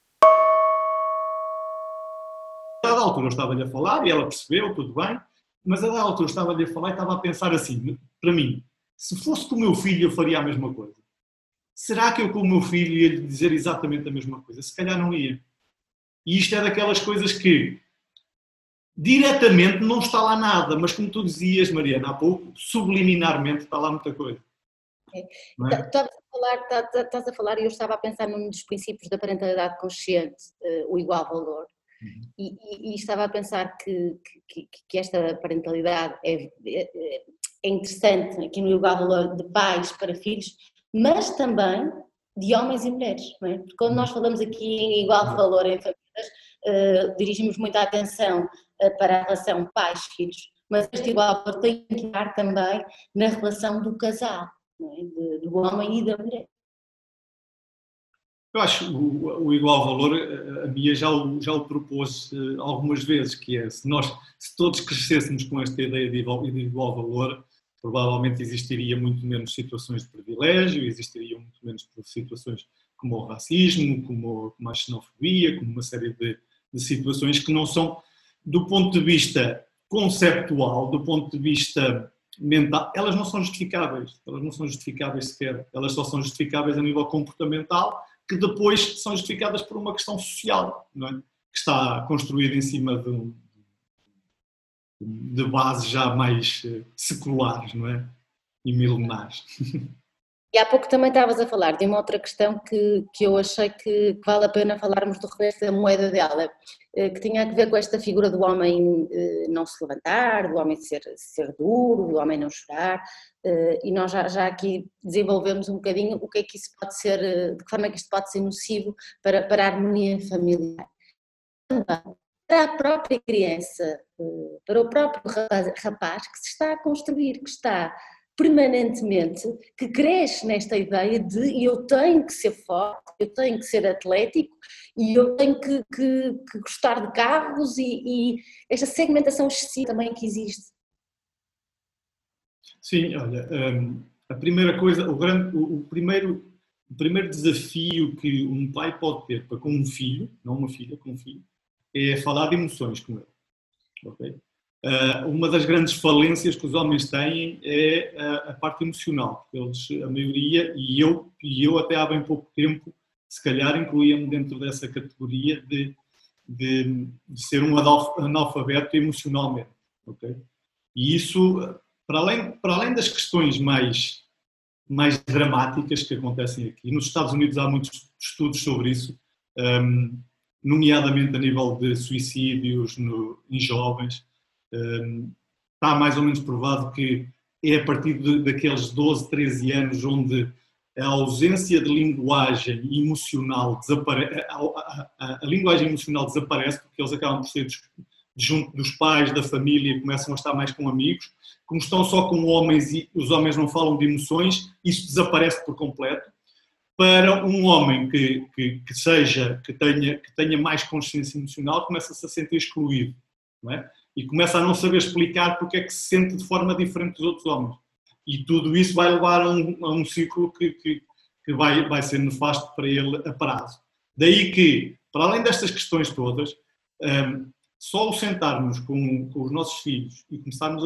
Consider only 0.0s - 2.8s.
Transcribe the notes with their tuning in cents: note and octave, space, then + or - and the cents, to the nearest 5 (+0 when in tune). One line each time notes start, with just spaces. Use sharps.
D#5 +45 C#6 +0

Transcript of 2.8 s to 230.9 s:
dada altura eu estava-lhe a falar e ela percebeu, tudo bem, mas a dada altura eu estava-lhe a falar e estava a pensar assim, para mim, se fosse com o meu filho eu faria a mesma coisa. Será que eu com o meu filho ia lhe dizer exatamente a mesma coisa? Se calhar não ia. E isto é daquelas coisas que diretamente não está lá nada, mas como tu dizias, Mariana, há pouco, subliminarmente está lá muita coisa. É. É? Falar, tá, tá, estás a falar e eu estava a pensar num dos princípios da parentalidade consciente, uh, o igual valor. Uhum. E, e, e, estava a pensar que, que, que esta parentalidade é, é, é, interessante aqui no igual valor de pais para filhos, mas também de homens e mulheres, é? Porque quando nós falamos aqui em igual uhum. valor em famílias, uh, dirigimos muita atenção uh, para a relação pais-filhos, mas este igual valor tem que estar também na relação do casal é? do homem e da mulher. Eu acho o, o igual valor, a Bia já o, já o propôs uh, algumas vezes, que é, se nós, se todos crescêssemos com esta ideia de igual, de igual valor, provavelmente existiria muito menos situações de privilégio, existiria muito menos situações como o racismo, como, como a xenofobia, como uma série de, de situações que não são, do ponto de vista conceptual, do ponto de vista mental, elas não são justificáveis, elas não são justificáveis sequer, elas só são justificáveis a nível comportamental, que depois são justificadas por uma questão social, é? que está construída em cima de, de bases já mais eh, seculares não é? e milenares. E há pouco também estavas a falar de uma outra questão que, que eu achei que, vale a pena falarmos do reverso da moeda dela, que tinha a ver com esta figura do homem eh, não se levantar, do homem ser, ser duro, do homem não chorar, eh, e nós já, já aqui desenvolvemos um bocadinho o que é que isso pode ser, de que forma é que isto pode ser nocivo para, para a harmonia familiar. Também, para a própria criança, para o próprio rapaz que se está a construir, que está permanentemente que cresce nesta ideia de eu tenho que ser forte, eu tenho que ser atlético e eu tenho que, que, que gostar de carros e, e, esta segmentação excessiva também que existe. Sim, olha, um, a primeira coisa, o, grande, o, o, primeiro, o primeiro desafio que um pai pode ter para com um filho, não uma filha, com um filho, é falar de emoções com ele. Okay? Uh, uma das grandes falências que os homens têm é a, parte emocional. Eles, a maioria, e eu, e eu até há bem pouco tempo, se calhar incluía-me dentro dessa categoria de, de, de, ser um analfabeto emocionalmente. Okay? E isso, para além, para além das questões mais, mais dramáticas que acontecem aqui, nos Estados Unidos há muitos estudos sobre isso, um, nomeadamente a nível de suicídios no, em jovens, está mais ou menos provado que é a partir de, daqueles 12, 13 anos onde a ausência de linguagem emocional desaparece, a, a, a, a, linguagem emocional desaparece porque eles acabam por ser junto dos pais, da família, começam a estar mais com amigos. Como estão só com homens e os homens não falam de emoções, isso desaparece por completo. Para um homem que, que, que seja, que tenha, que tenha mais consciência emocional, começa-se a sentir excluído. Não é? e começa a não saber explicar porque é que se sente de forma diferente dos outros homens. E tudo isso vai levar a um, a um ciclo que, que, que, vai, vai ser nefasto para ele a prazo. Daí que, para além destas questões todas, um, só o sentarmos com, com, os nossos filhos e começarmos